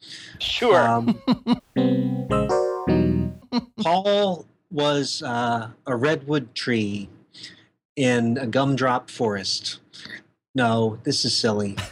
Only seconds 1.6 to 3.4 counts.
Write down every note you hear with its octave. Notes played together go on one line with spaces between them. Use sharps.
C3 G3 B3 C4
A#1 C#3 G#3 C5 D#5 E6
F#4 A#4 C5 D5
E2 B2 E3 F#3 G3 D#4